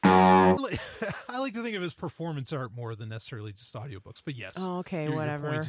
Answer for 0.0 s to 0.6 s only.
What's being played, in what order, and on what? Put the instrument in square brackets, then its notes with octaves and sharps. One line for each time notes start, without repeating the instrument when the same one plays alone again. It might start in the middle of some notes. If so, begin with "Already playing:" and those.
[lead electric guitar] F#2